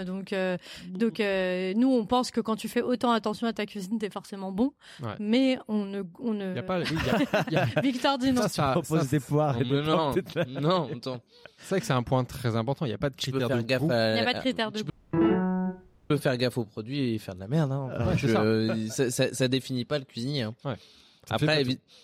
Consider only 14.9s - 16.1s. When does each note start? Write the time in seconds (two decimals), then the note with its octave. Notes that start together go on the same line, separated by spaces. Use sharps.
15.13 E3
15.21 A3
15.29 F#3